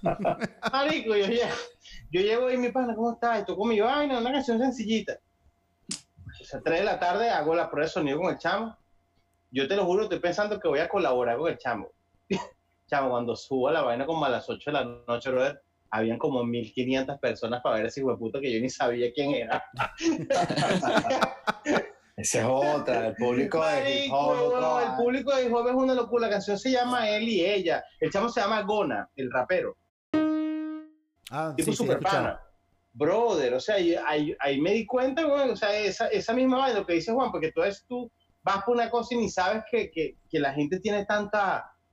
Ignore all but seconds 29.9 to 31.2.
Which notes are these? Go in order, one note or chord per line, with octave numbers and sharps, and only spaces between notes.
D#4